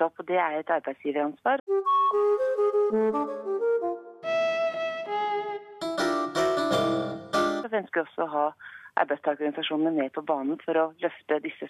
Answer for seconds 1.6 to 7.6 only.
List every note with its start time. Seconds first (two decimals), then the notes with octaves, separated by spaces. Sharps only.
1.68 G4
1.85 C#6
2.12 G#4
2.38 C5
2.57 G#4
2.73 G#4
2.91 A3
3.12 D4
3.27 C#5
3.45 G4
3.60 A#4
3.81 F4
4.25 E5
4.77 E5
5.09 G#4
5.82 E4
5.98 D4 E4 F4 G4 A4 A#4
6.35 E4 F#4 A#4 C5 D5 E5
6.57 D4 E4
6.71 C2 G#2 E4 F5 C6 D6
7.33 G#3 D4 F4 G4 A4 F5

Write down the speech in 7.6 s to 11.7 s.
og Vi ønsker også å ha arbeidstakerorganisasjonene med på banen for å løfte disse